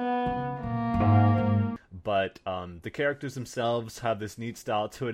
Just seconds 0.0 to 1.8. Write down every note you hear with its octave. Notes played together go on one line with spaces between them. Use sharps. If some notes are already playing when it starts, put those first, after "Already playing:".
Already playing: B3
C#3
A#2 A#3
F#2
G#2
G#2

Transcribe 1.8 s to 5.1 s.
But um, the characters themselves have this neat style to it.